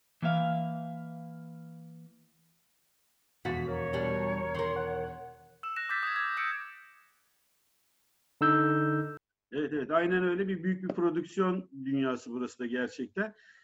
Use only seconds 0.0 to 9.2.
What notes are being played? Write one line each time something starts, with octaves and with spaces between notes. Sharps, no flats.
E3 A#3 E5 F5
E1 F2 F#4 A6 B6
A#4 C#5
B2 G3 D4
D#3 A#4 C6
F#5
E6 E7
F#6 A#6 E7
D6 E6 G6 A6 B6
D#6 G#6
G#6
E6 G6 C#7 D7
D3 D#4 E6 G6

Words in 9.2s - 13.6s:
Evet evet aynen öyle bir büyük bir prodüksiyon dünyası burası da gerçekten.